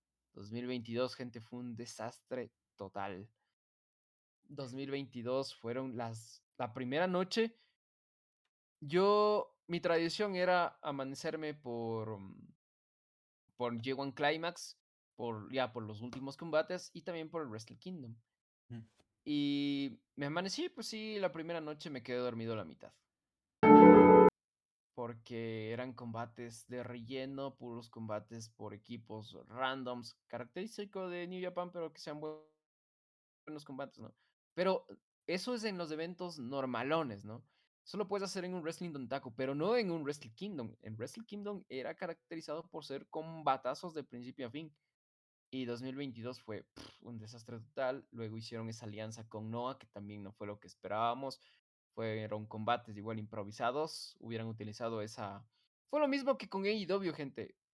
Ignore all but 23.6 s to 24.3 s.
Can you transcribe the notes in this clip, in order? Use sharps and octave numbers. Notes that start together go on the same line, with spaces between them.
F#3 A3 D4 A4
B4
G#4
A4